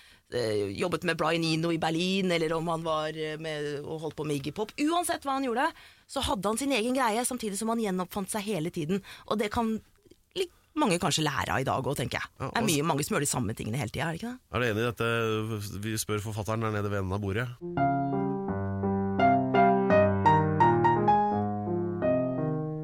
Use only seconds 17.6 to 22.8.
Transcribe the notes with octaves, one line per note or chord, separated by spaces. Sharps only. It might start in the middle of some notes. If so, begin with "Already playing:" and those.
Already playing: F3
C#3 F5
G3
G2
G3
C3 F5
G3 F5
G2 D#5
D#3 A#5
A#2 A#5
A#5
G#3
G#5
G#2
F3
C3 D#5
D#3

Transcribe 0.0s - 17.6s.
jobbet med Brian Eno i Berlin, eller om han var eh, med og holdt på med Iggy Pop. Uansett hva han gjorde, så hadde han sin egen greie, samtidig som han gjenoppfant seg hele tiden. Og det kan litt mange kanskje lære av i dag òg, tenker jeg. Det er mye, mange som gjør de samme tingene hele tida, er det ikke det? Er du enig i dette? Vi spør forfatteren der nede ved enden av bordet.